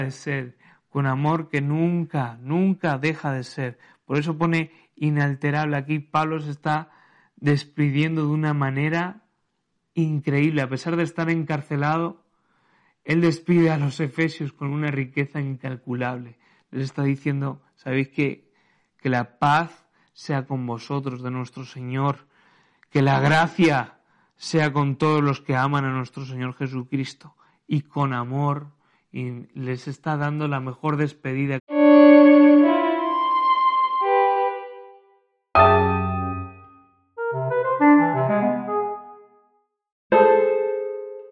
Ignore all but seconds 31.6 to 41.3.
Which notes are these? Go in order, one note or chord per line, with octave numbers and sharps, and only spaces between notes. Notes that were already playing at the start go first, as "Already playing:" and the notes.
D4 C#5
E4 F4
C6
G4 B4
F#2 G4 G#4 E5 G#5 A5 D#6
A#4
C3
B4
C5
D4
E3
C3
G#3
B3
G#4
G#4 A4 C5